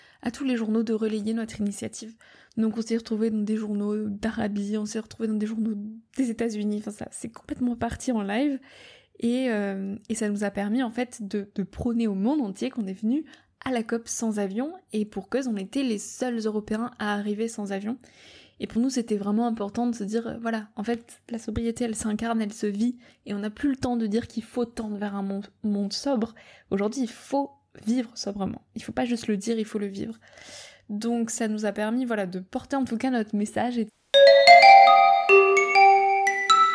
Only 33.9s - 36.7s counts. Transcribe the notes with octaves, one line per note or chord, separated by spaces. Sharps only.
C#5
E5
F5
G5
D#6
G4
C#7
G5
B6
E6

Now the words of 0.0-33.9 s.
à tous les journaux de relayer notre initiative. Donc on s'est retrouvé dans des journaux d'Arabie, on s'est retrouvé dans des journaux des États-Unis, enfin ça c'est complètement parti en live et, euh, et ça nous a permis en fait de, de prôner au monde entier qu'on est venu à la COP sans avion et pour cause on était les seuls Européens à arriver sans avion. Et pour nous, c'était vraiment important de se dire, euh, voilà, en fait, la sobriété, elle s'incarne, elle se vit, et on n'a plus le temps de dire qu'il faut tendre vers un monde, monde sobre. Aujourd'hui, il faut vivre sobrement. Il faut pas juste le dire, il faut le vivre. Donc ça nous a permis, voilà, de porter en tout cas notre message et de